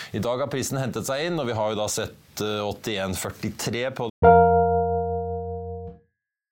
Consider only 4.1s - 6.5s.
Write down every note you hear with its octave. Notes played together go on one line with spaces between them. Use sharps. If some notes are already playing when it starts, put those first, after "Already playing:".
F2 A#4 F5